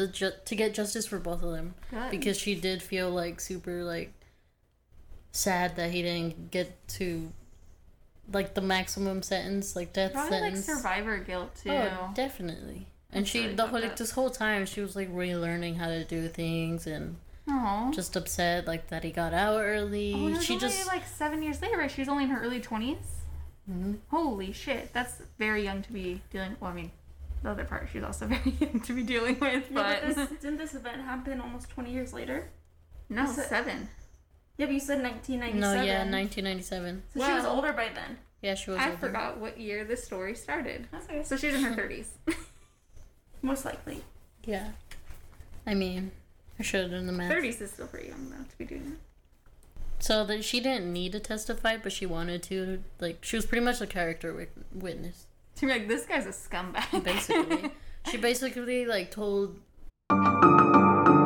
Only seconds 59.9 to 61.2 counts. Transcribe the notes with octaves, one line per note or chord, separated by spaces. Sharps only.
G2 D6
D6
D3 F3 D#6
D#6
G2 D6
D3 F3 D#6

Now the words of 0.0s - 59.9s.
to ju- to get justice for both of them. Because she did feel like super like sad that he didn't get to like the maximum sentence, like death Probably like sentence. survivor guilt too. Oh, definitely. And That's she really the whole like this whole time she was like relearning how to do things and Aw. just upset like that he got out early. Oh, and she only just like seven years later, right? She was only in her early 20s. Mhm. Holy shit, that's very young to be dealing. Well, I mean, the other part she's also very young to be dealing with, Yeah, but, but this, didn't this event happen almost 20 years later? no, Is it- seven. Yeah, but you said 1997. No, yeah, 1997. So she was older by then. Yeah, she was. I older. forgot what year this story started. That's okay. So she's in her 30s. Most likely. Yeah. I mean, I should have done the math. 30s is still pretty young though to be doing that. So that she didn't need to testify, but she wanted to. Like, she was pretty much a character wit- witness, To be like, this guy's a scumbag. basically. she basically like told